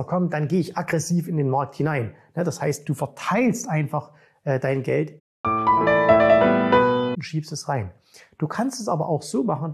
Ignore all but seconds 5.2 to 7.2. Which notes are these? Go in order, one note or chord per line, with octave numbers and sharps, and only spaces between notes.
A2 D6
B5
E3 A3
D5
A2 E5
D5
E5
G3 B3 B4
B2 B4